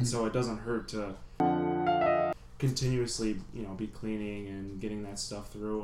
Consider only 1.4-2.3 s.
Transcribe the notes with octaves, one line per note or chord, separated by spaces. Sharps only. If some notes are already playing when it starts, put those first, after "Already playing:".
Already playing: F2 D3 F3 F#5
F5
E5
D#5